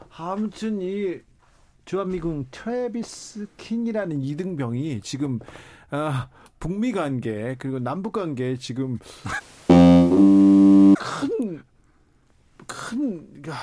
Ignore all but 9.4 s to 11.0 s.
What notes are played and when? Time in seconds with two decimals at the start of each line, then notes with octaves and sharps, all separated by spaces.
9.69 F2
10.10 F#2
10.16 G2